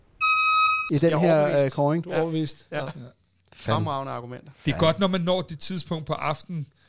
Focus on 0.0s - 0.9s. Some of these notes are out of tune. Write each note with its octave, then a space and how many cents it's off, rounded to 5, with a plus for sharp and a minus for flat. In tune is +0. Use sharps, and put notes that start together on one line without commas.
D#6 +35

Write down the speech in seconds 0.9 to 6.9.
I den jeg her kåring. Du er overbevist. Ja. ja. Fremragende argumenter. Det er godt, når man når det tidspunkt på aftenen,